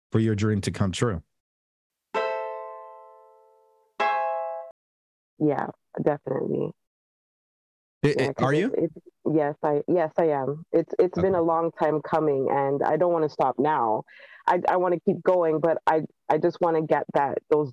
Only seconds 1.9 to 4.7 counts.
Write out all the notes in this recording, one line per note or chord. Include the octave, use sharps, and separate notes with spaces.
A4 C5 E5
C5 E5 G#5 C#6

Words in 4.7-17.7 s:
Yeah, definitely. It, yeah, are you? Yes, I yes I am. It's it's okay. been a long time coming, and I don't want to stop now. I I want to keep going, but I I just want to get that those